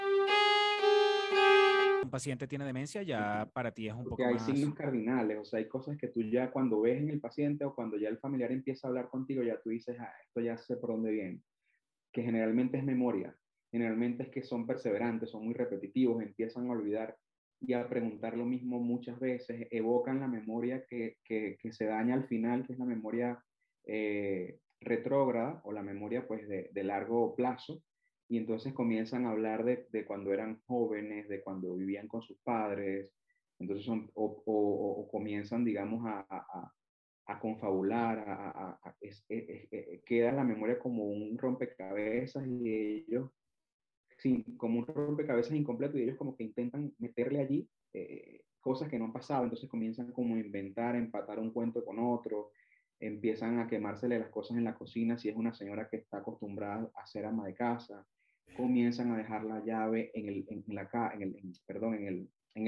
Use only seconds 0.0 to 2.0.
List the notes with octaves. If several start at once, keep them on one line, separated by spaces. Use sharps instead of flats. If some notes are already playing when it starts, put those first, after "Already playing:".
Already playing: G4
G#4
G4 G#4
G4 G#4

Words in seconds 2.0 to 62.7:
un paciente tiene demencia, ya para ti es un Porque poco hay más... signos cardinales, o sea, hay cosas que tú ya cuando ves en el paciente o cuando ya el familiar empieza a hablar contigo, ya tú dices, ah, esto ya sé por dónde viene. Que generalmente es memoria, generalmente es que son perseverantes, son muy repetitivos, empiezan a olvidar y a preguntar lo mismo muchas veces, evocan la memoria que, que, que se daña al final, que es la memoria eh, retrógrada o la memoria pues de, de largo plazo, y entonces comienzan a hablar de, de, cuando eran jóvenes, de cuando vivían con sus padres, entonces son, o, o, o comienzan, digamos, a, a, a confabular, a, es, es, es, queda la memoria como un rompecabezas y ellos, sí, como un rompecabezas incompleto y ellos como que intentan meterle allí eh, cosas que no han pasado, entonces comienzan como a inventar, a empatar un cuento con otro, empiezan a quemársele las cosas en la cocina si es una señora que está acostumbrada a ser ama de casa, comienzan a dejar la llave en el, en la, en el, perdón, en el, en